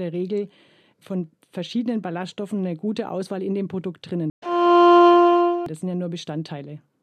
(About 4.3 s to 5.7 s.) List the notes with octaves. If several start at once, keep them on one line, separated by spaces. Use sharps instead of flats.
F4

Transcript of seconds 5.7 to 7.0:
Das sind ja nur Bestandteile.